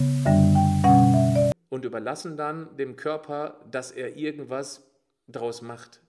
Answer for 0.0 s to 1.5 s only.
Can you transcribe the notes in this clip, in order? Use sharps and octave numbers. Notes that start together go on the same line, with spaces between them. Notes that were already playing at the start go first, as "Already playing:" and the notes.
Already playing: C#3 B3
F#2 D3 G3 D4 E5
G5
B2 G3 C#4 F#5
E5
D5